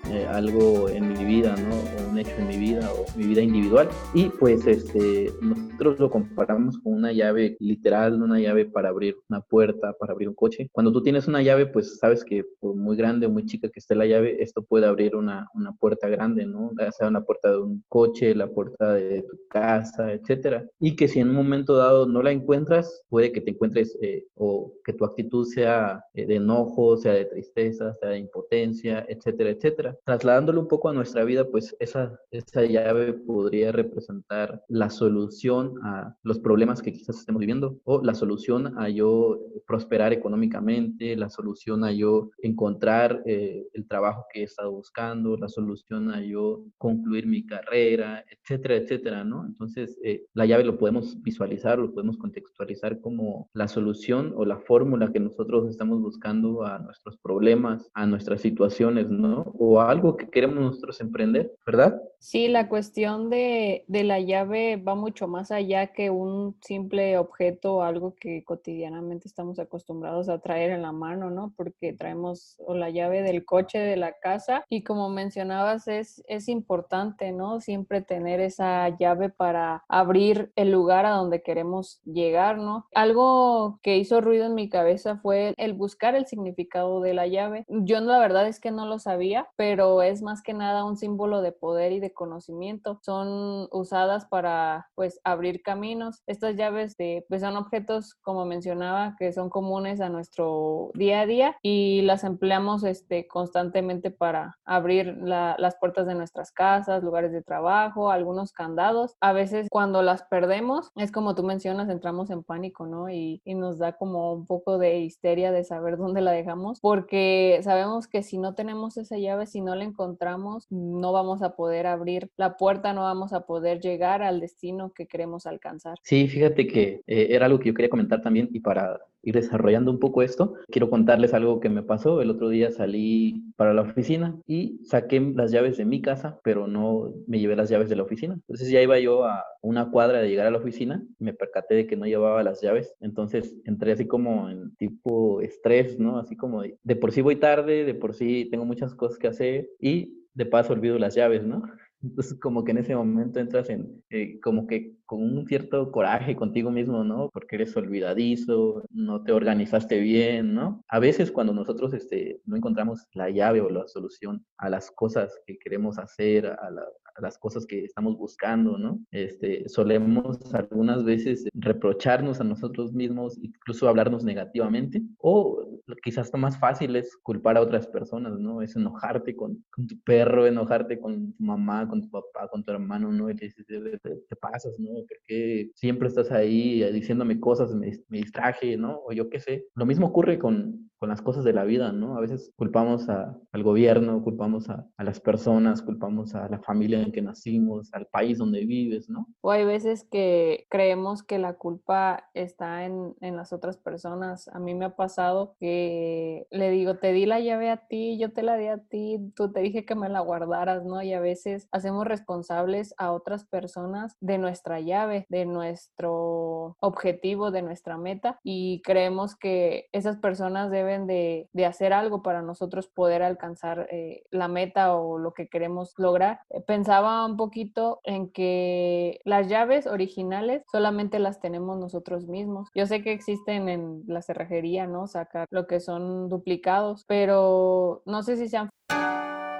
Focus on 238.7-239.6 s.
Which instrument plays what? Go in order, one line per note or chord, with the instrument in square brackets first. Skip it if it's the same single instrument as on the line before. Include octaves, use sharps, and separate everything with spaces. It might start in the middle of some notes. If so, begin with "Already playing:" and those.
[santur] F#3 F#5 [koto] D4 G#4 [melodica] D5